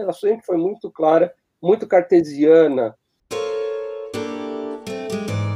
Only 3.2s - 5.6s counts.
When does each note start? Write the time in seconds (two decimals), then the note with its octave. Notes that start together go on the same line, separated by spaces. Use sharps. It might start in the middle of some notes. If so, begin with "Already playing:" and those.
3.31 F4 A4 A#4 C5 C#5 F5
4.14 A#3 D4 E4 F#4 G4 A4
4.87 A3 C4
5.10 G#3 G4
5.28 G#2 E3 D5